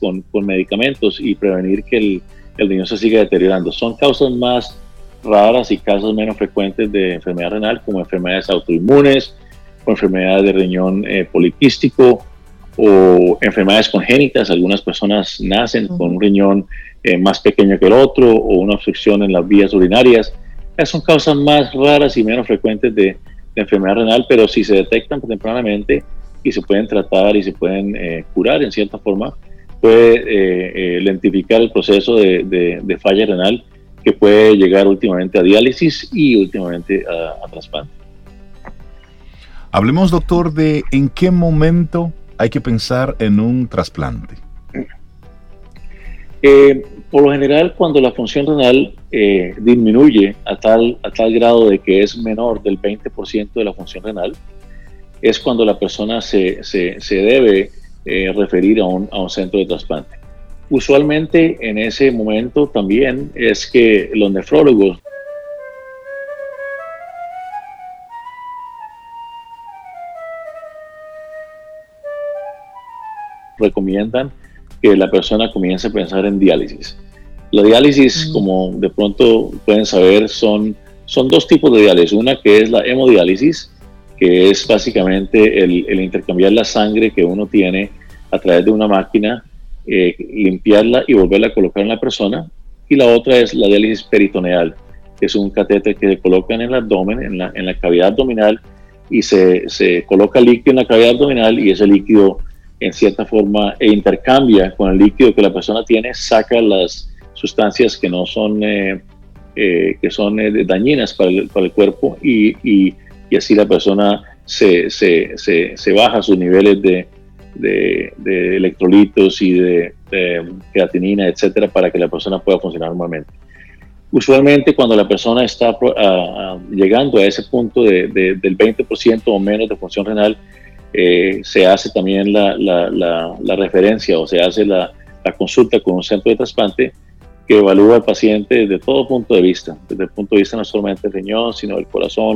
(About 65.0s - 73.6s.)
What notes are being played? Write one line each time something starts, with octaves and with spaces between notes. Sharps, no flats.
D5
C#5
D5
D5
C5
C5
C#5
D5
C#5
C5
C#5
E5
F5
F#5
F5
F#5
G#5
G5
F#5
A#5
B5
A#5
A5
A#5
A#5
G#5
G5
F#5
F5
E5
D#5
E5
D#5
D5
G5
G#5
G5
B5
A#5
A5
G#5
G5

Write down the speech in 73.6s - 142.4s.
recomiendan que la persona comience a pensar en diálisis. La diálisis, mm. como de pronto pueden saber, son, son dos tipos de diálisis. Una que es la hemodiálisis, que es básicamente el, el intercambiar la sangre que uno tiene a través de una máquina, eh, limpiarla y volverla a colocar en la persona y la otra es la diálisis peritoneal, que es un catéter que se coloca en el abdomen, en la, en la cavidad abdominal, y se, se, coloca líquido en la cavidad abdominal y ese líquido en cierta forma e intercambia con el líquido que la persona tiene, saca las sustancias que no son, eh, eh, que son eh, dañinas para el, para el cuerpo y, y, y, así la persona se, se, se baja sus niveles de, de, electrolitos y de, creatinina, etcétera, para que la persona pueda funcionar normalmente. Usualmente cuando la persona está llegando a ese punto de, del 20% o menos de función renal, eh, se hace también la, la, referencia o se hace la, consulta con un centro de trasplante que evalúa al paciente desde todo punto de vista, desde el punto de vista no solamente del riñón, sino del corazón,